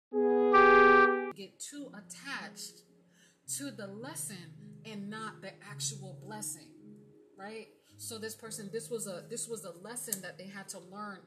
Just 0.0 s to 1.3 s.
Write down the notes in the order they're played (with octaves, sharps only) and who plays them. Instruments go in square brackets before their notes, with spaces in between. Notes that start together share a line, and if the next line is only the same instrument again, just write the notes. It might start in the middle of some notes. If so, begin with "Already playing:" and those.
[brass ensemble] B3 G#4
[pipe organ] G4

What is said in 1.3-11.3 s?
get too attached to the lesson and not the actual blessing. Right? So this person, this was a this was a lesson that they had to learn